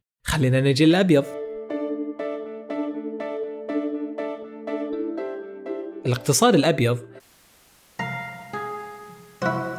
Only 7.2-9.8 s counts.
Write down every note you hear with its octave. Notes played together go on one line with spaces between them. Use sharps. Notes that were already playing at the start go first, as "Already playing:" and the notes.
F5 A#5
G#4
E4 F#4 C5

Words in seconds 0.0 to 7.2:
خلينا نجي للأبيض. الاقتصاد الأبيض